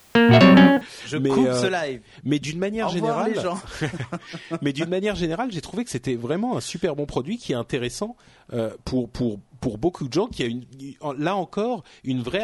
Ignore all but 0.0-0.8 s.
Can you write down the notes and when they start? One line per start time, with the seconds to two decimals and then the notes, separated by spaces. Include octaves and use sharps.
0.15 A#3
0.29 A#2 F#4 E5
0.41 F#3 G3 C4 C#5
0.57 C#4